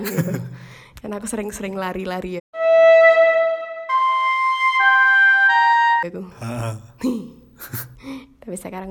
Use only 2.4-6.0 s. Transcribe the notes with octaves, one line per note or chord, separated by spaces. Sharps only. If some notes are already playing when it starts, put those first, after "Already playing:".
E5
C6
G5
A#5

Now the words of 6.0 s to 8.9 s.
aku. Ah, tapi sekarang